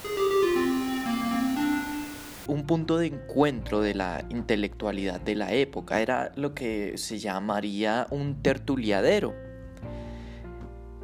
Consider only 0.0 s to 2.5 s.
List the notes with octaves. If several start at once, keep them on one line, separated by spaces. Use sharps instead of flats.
G#4
G4
G4
F4
C4
A#3
A#3
C4
D4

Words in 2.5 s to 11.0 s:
un punto de encuentro de la intelectualidad de la época. Era lo que se llamaría un tertuliadero.